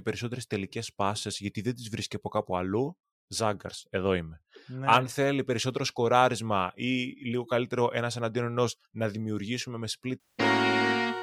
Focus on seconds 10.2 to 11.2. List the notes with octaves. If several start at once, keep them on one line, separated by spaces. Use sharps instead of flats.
A2 A#3 C#4 F#4 A#4